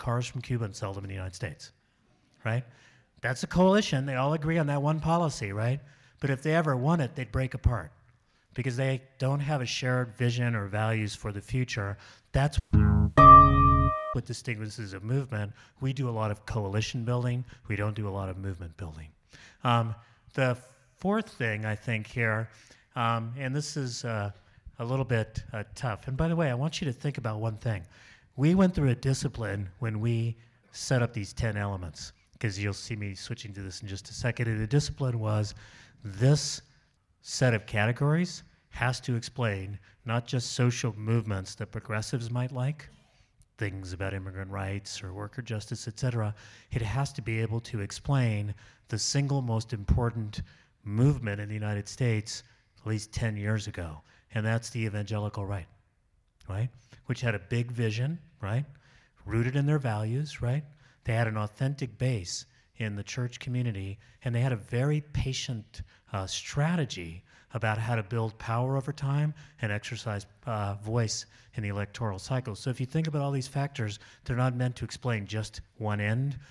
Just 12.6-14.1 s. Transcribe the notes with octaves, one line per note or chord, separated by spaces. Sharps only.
D#2 G#2
E1 C#3 D#5 D6